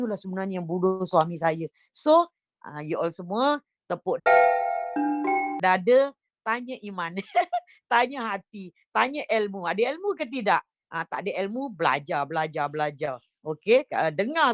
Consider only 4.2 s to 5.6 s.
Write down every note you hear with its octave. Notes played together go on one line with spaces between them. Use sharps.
B4 E5 F5 G5 A5
D4
F#4 G5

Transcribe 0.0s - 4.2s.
lah sebenarnya yang bunuh suami saya. So, uh, you all semua tepuk